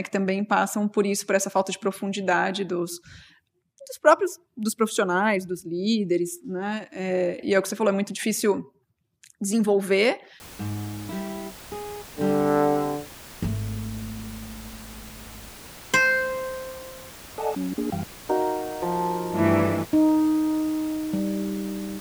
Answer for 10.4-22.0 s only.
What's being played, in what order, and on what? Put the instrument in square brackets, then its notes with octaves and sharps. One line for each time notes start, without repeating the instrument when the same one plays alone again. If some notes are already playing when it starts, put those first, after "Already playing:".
[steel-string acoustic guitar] G#2
G3 E4
G#4
[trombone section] D3 [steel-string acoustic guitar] G3 C4
[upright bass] G#1 A3
[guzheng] C5
[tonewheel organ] A4 D5 D#5 F#5 G#5 A5
F#3 C#4
A#3 D4 G#4
F#2 E3 G3 F5 G5
[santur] A#3 D#4 F#4
F3
[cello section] G2 E3 A3
[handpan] D#4
G3